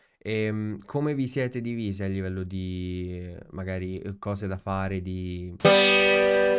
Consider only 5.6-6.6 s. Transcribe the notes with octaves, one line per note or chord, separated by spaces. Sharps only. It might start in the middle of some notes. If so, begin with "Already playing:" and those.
G3 B3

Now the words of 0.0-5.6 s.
E come vi siete divisi a livello di eh, magari eh, cose da fare, di